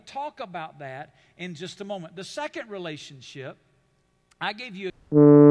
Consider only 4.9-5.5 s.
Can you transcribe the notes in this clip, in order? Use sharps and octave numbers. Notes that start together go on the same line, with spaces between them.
D3